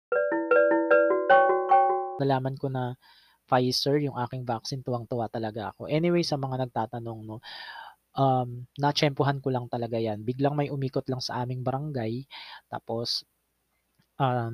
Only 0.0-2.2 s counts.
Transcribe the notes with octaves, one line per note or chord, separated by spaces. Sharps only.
B4 D5
E4
B4 D5
E4
B4 D5
F#4
C#5 G5 C#6
F#4
C#5 G5 C#6
F#4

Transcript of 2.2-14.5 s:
nalaman ko na Pfizer yung aking vaccine, tuwang-tuwa talaga ako. Anyway, sa mga nagtatanong, no, um, natsyempohan ko lang talaga yan. Biglang may umikot lang sa aming barangay, tapos uh,